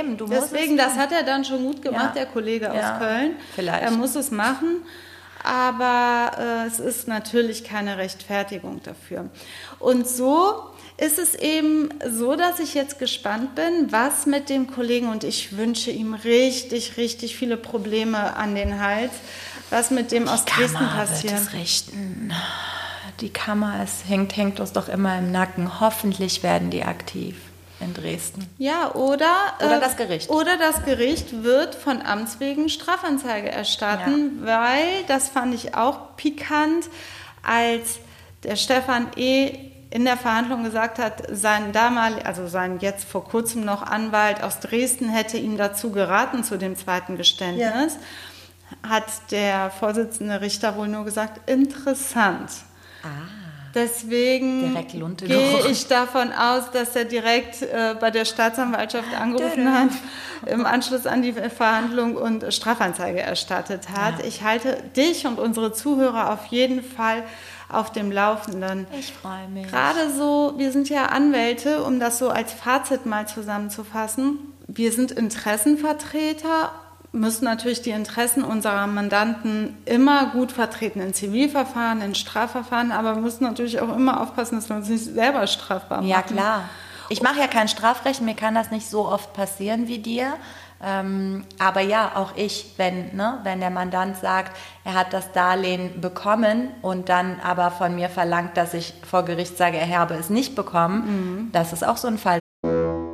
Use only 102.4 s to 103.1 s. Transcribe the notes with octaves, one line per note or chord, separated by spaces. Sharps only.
E2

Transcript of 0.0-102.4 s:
eben, du Deswegen, es das hat er dann schon gut gemacht, Ja. der Kollege Ja, aus Köln. vielleicht. Er muss es machen, aber äh, es ist natürlich keine Rechtfertigung dafür. Und so ist es eben so, dass ich jetzt gespannt bin, was mit dem Kollegen und ich wünsche ihm richtig, richtig viele Probleme an den Hals, was mit dem aus Dresden Kammer wird passiert. es richten. Die Kammer, es hängt, hängt uns doch immer im Nacken. Hoffentlich werden die aktiv in Dresden. Ja, oder, äh, Oder das Gericht. Oder das Gericht wird von Amts wegen Strafanzeige erstatten, weil, das fand ich auch pikant, als der Stefan E. in der Verhandlung gesagt hat, sein damalig, also sein jetzt vor kurzem noch Anwalt aus Dresden hätte ihm dazu geraten zu dem zweiten Geständnis, ja. hat der Vorsitzende Richter wohl nur gesagt, interessant. Ah. Deswegen gehe ich davon aus, dass er direkt äh, bei der Staatsanwaltschaft angerufen hat, im Anschluss an die Verhandlung und Strafanzeige erstattet hat. Ja. Ich halte dich und unsere Zuhörer auf jeden Fall auf dem Laufenden. Ich freue mich. Gerade so, wir sind ja Anwälte, um das so als Fazit mal zusammenzufassen. Wir sind Interessenvertreter müssen natürlich die Interessen unserer Mandanten immer gut vertreten in Zivilverfahren, in Strafverfahren, aber wir müssen natürlich auch immer aufpassen, dass wir uns nicht selber strafbar machen. Ja, klar. Ich mache ja kein Strafrecht, mir kann das nicht so oft passieren wie dir. Ähm, aber ja, auch ich, wenn, ne, wenn der Mandant sagt, er hat das Darlehen bekommen und dann aber von mir verlangt, dass ich vor Gericht sage, er habe es nicht bekommen, mhm. das ist auch so ein Fall.